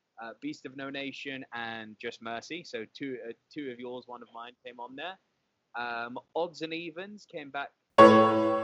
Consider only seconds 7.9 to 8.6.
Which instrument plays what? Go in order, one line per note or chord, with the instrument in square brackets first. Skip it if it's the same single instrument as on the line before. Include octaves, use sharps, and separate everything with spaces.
[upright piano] A2 B4 C#5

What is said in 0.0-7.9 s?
uh, Beast of No Nation, and Just Mercy. So two uh, two of yours, one of mine came on there. Um, Odds and Evens came back